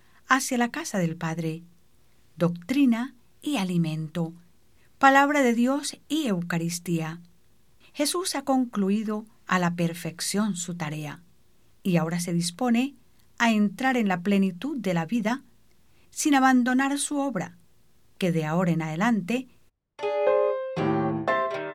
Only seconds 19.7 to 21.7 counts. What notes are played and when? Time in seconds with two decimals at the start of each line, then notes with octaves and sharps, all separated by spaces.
19.99 D4 G#4
20.27 C5
20.77 D#2 A2 F#3 C4 G4
21.28 G4 C5 E5 C6 A6
21.51 D#3 G3